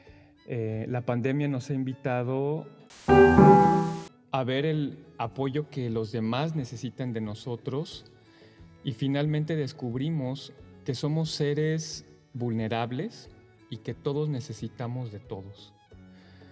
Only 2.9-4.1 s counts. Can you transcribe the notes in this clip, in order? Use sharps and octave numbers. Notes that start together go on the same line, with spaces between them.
E2 G4
E3 G3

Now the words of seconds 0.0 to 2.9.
Eh, la pandemia nos ha invitado